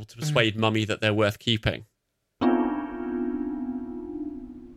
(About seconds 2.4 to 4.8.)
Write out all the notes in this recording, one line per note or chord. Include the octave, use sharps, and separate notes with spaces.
B3 C4 D4 D#4 F4